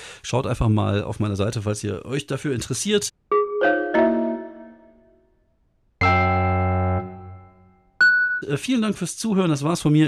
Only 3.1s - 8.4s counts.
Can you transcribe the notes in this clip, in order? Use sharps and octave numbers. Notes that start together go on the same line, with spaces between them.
G#4
D#4 F4 C5 C#5 F5
A#3 E4 F#4 D#5 E5
F#2 G5 E6 C7
F#6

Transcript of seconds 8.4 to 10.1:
Äh, vielen Dank fürs Zuhören. Das war's von mir.